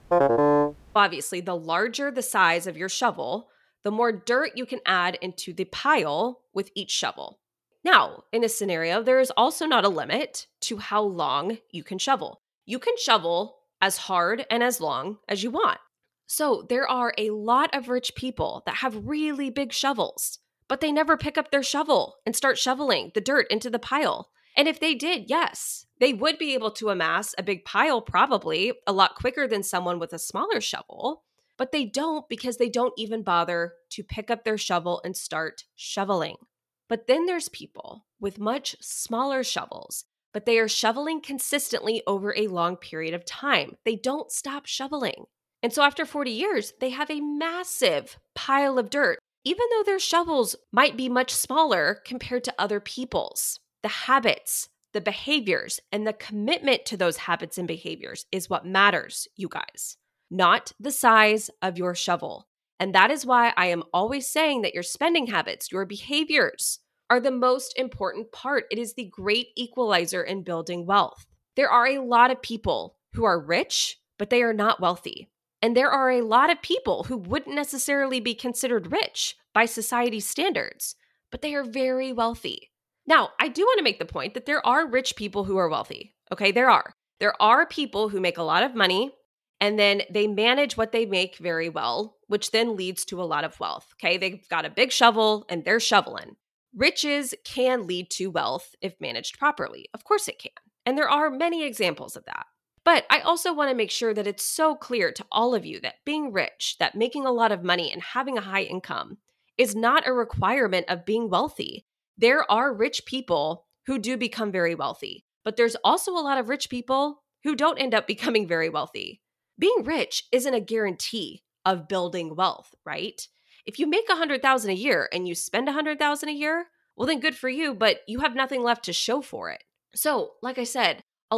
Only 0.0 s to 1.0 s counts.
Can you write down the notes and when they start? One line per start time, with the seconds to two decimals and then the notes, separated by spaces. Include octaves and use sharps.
0.11 F3
0.20 C#3
0.29 A#2
0.38 D3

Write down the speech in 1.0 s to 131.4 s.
obviously, the larger the size of your shovel, the more dirt you can add into the pile with each shovel. Now, in this scenario, there is also not a limit to how long you can shovel. You can shovel as hard and as long as you want. So, there are a lot of rich people that have really big shovels, but they never pick up their shovel and start shoveling the dirt into the pile. And if they did, yes, they would be able to amass a big pile probably a lot quicker than someone with a smaller shovel. But they don't because they don't even bother to pick up their shovel and start shoveling. But then there's people with much smaller shovels, but they are shoveling consistently over a long period of time. They don't stop shoveling. And so after 40 years, they have a massive pile of dirt, even though their shovels might be much smaller compared to other people's. The habits, the behaviors, and the commitment to those habits and behaviors is what matters, you guys, not the size of your shovel. And that is why I am always saying that your spending habits, your behaviors, are the most important part. It is the great equalizer in building wealth. There are a lot of people who are rich, but they are not wealthy. And there are a lot of people who wouldn't necessarily be considered rich by society's standards, but they are very wealthy. Now, I do want to make the point that there are rich people who are wealthy. Okay, there are. There are people who make a lot of money and then they manage what they make very well, which then leads to a lot of wealth. Okay, they've got a big shovel and they're shoveling. Riches can lead to wealth if managed properly. Of course, it can. And there are many examples of that. But I also want to make sure that it's so clear to all of you that being rich, that making a lot of money and having a high income is not a requirement of being wealthy. There are rich people who do become very wealthy, but there's also a lot of rich people who don't end up becoming very wealthy. Being rich isn't a guarantee of building wealth, right? If you make a 100,000 a year and you spend a 100,000 a year, well then good for you, but you have nothing left to show for it. So, like I said, a